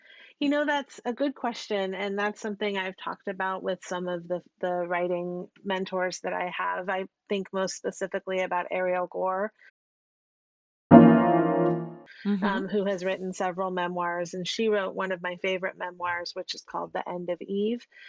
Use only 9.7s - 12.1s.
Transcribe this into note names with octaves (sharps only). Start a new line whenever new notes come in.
E3 F3 A#3 C#4 D#4 F4